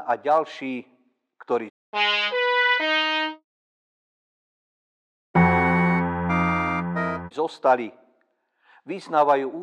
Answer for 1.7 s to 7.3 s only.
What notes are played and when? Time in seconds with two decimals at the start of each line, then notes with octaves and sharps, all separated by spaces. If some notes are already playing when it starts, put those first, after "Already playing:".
1.94 G#3
2.32 B4
2.80 D#4
5.35 F2 F#4 F#5
6.29 D#4 F5 D6
6.96 E4 A#4 D#5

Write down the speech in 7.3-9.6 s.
zostali, vyznávajú